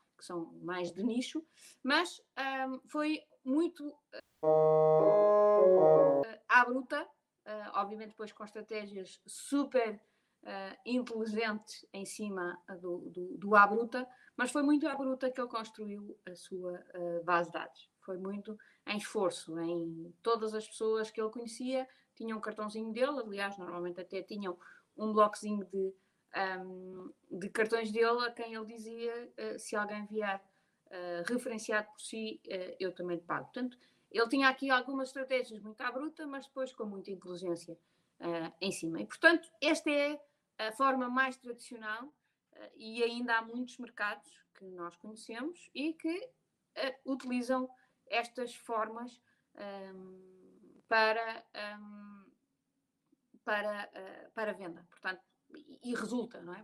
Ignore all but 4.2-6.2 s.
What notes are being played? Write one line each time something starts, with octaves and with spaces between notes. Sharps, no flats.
D#3
G#3
F#3
D#3
C#3